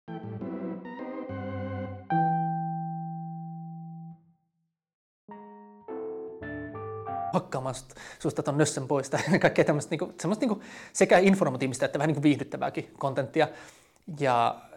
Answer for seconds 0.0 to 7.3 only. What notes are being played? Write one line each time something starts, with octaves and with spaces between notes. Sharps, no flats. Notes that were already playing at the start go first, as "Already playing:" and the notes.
E3 A3 G5
A2 G3
F#3 G3 B3 C4 E4
B3 A#5
B3 C4 D#4 G4 C5
G2 C4 C5 F#5
E3 G5
G#3 A#5
C4 E4 F#4 A4
D#2 A2 A3 D4 E5 A6
G#2 G4 A4 D6
G2 C3 F5 G5 D6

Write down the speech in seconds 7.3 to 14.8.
hakkaamaan susta, susta ton nössän pois tai kaikkea tämmöistä niin kuin, semmoista niin kuin sekä informatiivista että vähän niin kuin viihdyttävääkin kontenttia. Ja